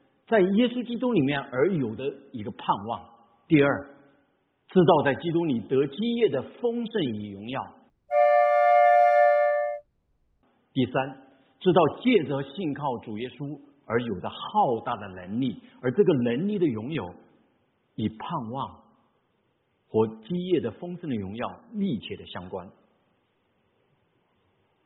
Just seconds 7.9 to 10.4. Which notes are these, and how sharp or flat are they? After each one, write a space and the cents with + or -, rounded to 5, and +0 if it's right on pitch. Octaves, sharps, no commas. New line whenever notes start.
D5 +0 F5 +25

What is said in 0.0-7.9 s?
在耶稣基督里面而有的一个盼望；第二，知道在基督里得基业的丰盛与荣耀；